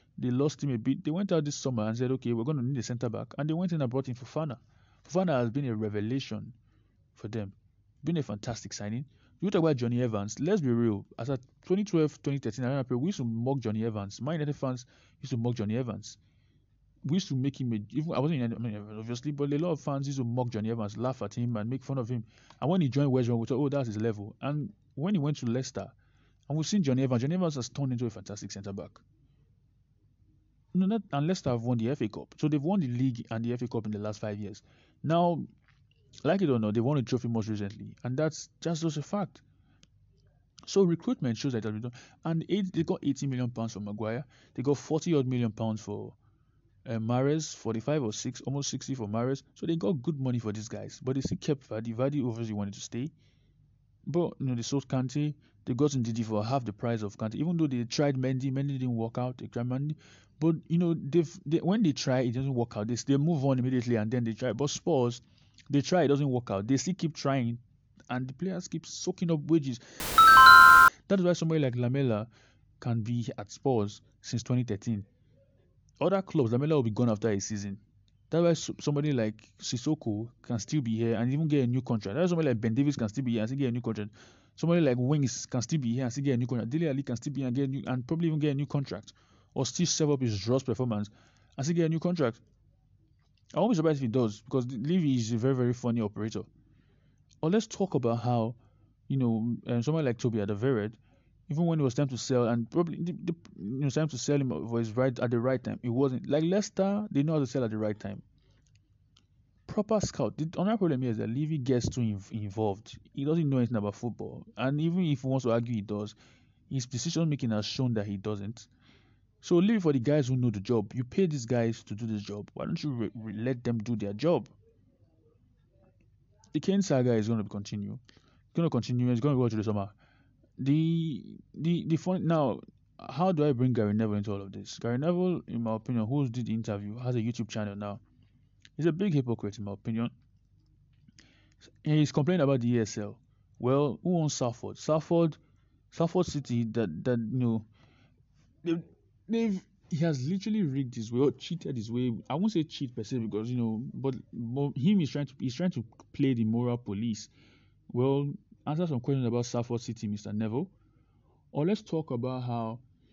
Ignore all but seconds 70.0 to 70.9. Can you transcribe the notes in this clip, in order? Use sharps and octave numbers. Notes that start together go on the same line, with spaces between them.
E6
G6
C6
F6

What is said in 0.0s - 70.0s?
they lost him a bit. They went out this summer and said, okay, we're going to need a centre back. And they went in and brought in Fofana. Fofana has been a revelation for them. Been a fantastic signing. You talk about Jonny Evans. Let's be real. As at 2012, 2013, I remember we used to mock Jonny Evans. My United fans used to mock Jonny Evans. We used to make him a, even I wasn't I mean, obviously, but a lot of fans used to mock Jonny Evans, laugh at him, and make fun of him. And when he joined West Brom, we thought, oh, that's his level. And when he went to Leicester, and we've seen Jonny Evans, Johnny Evans has turned into a fantastic centre back. No, not, and Leicester have won the FA Cup. So they've won the league and the FA Cup in the last five years. Now, like it or not, they won a trophy most recently, and that's just just a fact. So recruitment shows that done. And eight, they got 80 million pounds for Maguire. They got 40 odd million pounds for uh, Mahrez, 45 or 6, almost 60 for Mahrez. So they got good money for these guys. But they still kept Vardy. Vardy obviously wanted to stay. But you know, they sold Kante. They got Ndidi for half the price of Kante. Even though they tried Mendy, Mendy didn't work out. They tried Mendy. But you know, they, when they try, it doesn't work out. They, they move on immediately and then they try. But Spurs, they try, it doesn't work out. They still keep trying, and the players keep soaking up wages.